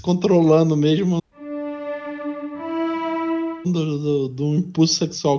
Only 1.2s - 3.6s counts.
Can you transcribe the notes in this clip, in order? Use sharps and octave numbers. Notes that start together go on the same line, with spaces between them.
D4
E4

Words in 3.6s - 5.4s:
do, do, do impulso sexual